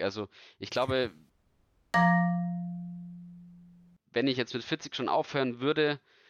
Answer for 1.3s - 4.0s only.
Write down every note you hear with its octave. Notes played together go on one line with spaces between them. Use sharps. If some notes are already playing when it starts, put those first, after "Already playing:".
F3 A#5 D6 A#6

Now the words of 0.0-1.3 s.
Also ich glaube,